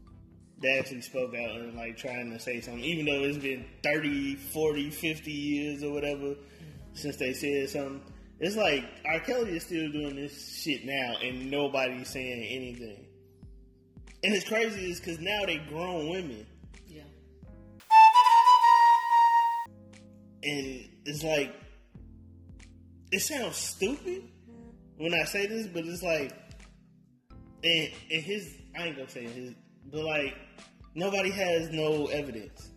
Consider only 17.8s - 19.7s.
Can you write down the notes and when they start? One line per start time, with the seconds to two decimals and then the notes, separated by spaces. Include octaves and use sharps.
17.91 A5
18.14 B5
18.25 B5
18.30 A#5
18.45 B5
18.62 A#5
19.10 A#5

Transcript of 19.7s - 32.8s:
and it's like it sounds stupid when I say this, but it's like and, and his I ain't gonna say his but like nobody has no evidence.